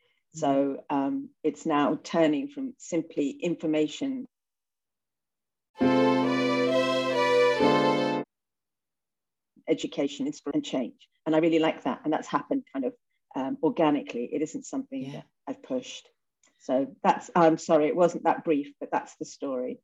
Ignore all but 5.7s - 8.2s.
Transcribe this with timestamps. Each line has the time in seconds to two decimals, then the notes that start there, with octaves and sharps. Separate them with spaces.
5.81 C3 G#3 C4 F4 A4 C5
6.26 B4 D5
6.71 C5 E5
7.15 B4 D5
7.60 D3 G#3 B3 D4 F4 A4 C5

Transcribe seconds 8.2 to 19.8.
education, inspiration, and change. And I really like that. And that's happened kind of um, organically. It isn't something yeah. that I've pushed. So that's, I'm sorry, it wasn't that brief, but that's the story.